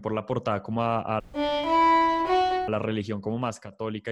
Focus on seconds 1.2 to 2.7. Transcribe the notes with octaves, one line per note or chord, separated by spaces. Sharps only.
D4
E4
F#4